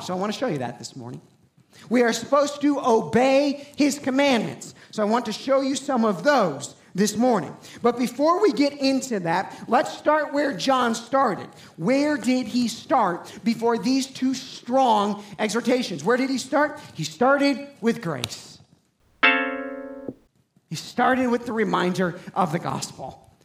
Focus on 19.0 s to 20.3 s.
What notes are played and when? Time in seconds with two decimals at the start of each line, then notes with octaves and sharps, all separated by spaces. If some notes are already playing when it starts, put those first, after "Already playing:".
19.23 C4 C#4 A4 C#5 F5 A5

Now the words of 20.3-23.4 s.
He started with the reminder of the gospel.